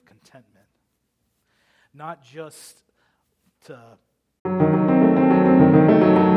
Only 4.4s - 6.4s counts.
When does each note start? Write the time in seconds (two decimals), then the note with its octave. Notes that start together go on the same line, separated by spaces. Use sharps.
4.45 F#3
4.60 D#3
4.73 F#3
4.88 C4
5.02 A3
5.16 C4
5.31 F#3
5.46 C4
5.59 D#3
5.74 D#3
5.88 A3
6.02 F#3
6.16 F#3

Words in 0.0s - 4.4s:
contentment. Not just to